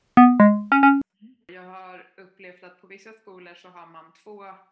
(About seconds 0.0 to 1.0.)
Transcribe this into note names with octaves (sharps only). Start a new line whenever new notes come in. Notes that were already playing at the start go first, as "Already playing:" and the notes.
B3
G#3
C#4
C#4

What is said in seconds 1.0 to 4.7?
Mm. Jag har upplevt att på vissa skolor så har man två